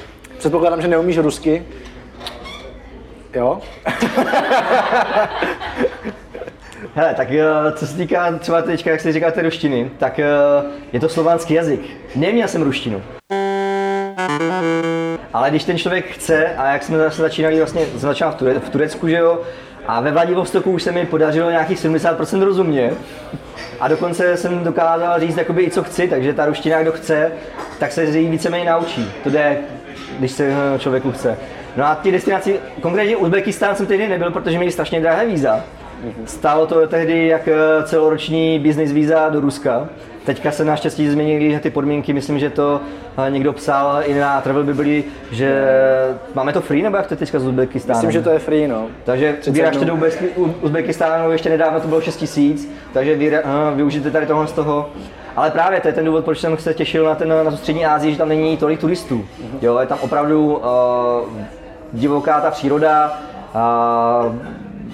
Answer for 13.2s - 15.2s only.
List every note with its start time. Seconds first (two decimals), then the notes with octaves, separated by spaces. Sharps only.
13.31 G3
14.17 F#3
14.28 D3
14.39 E3
14.50 F#3
14.60 E3
14.82 E3